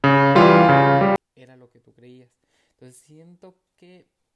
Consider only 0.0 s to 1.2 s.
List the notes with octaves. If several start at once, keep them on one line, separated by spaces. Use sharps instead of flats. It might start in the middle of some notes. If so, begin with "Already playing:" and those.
C#3
E3 G3 F4
C#3
G3